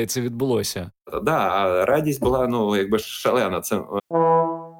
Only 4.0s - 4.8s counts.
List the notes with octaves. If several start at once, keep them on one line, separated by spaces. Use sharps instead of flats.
E3